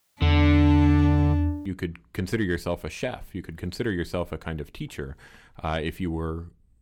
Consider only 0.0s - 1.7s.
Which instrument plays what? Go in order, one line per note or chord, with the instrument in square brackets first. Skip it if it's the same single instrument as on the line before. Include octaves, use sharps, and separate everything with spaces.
[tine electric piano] E2 [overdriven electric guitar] D3 [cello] D4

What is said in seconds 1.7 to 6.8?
You could consider yourself a chef. You could consider yourself a kind of teacher uh, if you were